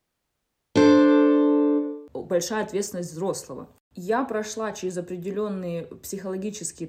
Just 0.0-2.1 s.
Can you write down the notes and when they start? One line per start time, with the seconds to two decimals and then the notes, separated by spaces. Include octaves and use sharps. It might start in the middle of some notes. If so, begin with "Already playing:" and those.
0.75 D4 A4 C5